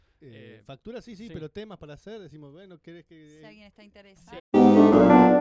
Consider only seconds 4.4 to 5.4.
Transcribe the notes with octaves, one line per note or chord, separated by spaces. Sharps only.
G#2 B3 G4
A3 D4
B1 A#2
B3 D4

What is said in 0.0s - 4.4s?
Eh, eh, facturas sí, sí, sí. pero temas para hacer. Decimos, bueno, ¿querés que Si alguien está interesado.